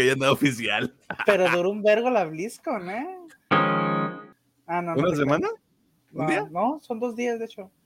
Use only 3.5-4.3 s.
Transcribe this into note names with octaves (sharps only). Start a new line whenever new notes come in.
D#3 F3 G#3 C#4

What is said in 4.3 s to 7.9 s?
Ah, no. ¿Una semana? ¿Un día? No, son dos días, de hecho.